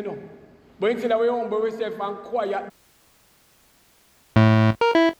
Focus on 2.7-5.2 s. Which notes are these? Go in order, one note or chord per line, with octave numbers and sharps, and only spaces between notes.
A2
A#4
E4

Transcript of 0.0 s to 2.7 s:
know. But instead of we humble ourselves and quiet